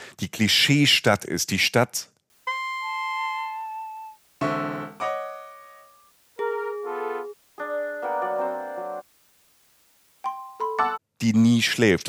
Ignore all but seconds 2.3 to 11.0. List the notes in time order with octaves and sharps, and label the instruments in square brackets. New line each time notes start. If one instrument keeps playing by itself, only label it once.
[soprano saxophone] C6
[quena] A5
[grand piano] E1 D3 C4 E5 C#6
C#5 D#5 F#5 D6
[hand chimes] G#4 [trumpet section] A#4
[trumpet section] B3 F4 A4
[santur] D4 G#4
A#3 B3 F#5 G5
F#3 D5
C4 C5
F#3
[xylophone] G5 C6
A4 B5 C6
[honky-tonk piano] F#5 A5 E6 [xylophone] C6 D6 A6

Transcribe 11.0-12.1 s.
die nie schläft.